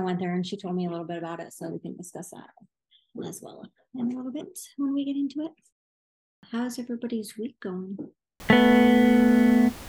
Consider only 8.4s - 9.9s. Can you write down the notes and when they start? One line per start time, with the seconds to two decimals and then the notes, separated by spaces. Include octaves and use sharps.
8.50 A3 B3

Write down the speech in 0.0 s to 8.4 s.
went there and she told me a little bit about it, so we can discuss that as well in a little bit when we get into it. How's everybody's week going?